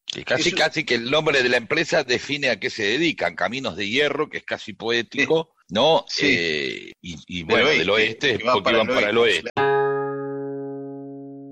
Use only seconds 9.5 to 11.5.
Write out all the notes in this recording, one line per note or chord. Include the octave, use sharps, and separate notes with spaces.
C#3 G#4